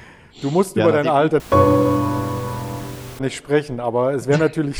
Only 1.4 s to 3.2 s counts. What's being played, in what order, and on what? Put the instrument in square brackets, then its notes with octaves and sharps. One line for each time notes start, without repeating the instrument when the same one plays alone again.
[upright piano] E1 G2 D4 B4 C#5 C#6